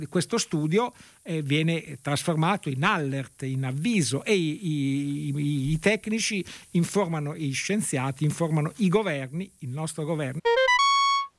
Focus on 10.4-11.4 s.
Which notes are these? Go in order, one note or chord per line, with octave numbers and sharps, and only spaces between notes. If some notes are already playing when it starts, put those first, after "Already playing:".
A#4
C5
B5
C#6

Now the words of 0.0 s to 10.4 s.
questo studio eh, viene trasformato in alert, in avviso e i, i, i, tecnici informano i scienziati, informano i governi, il nostro governo,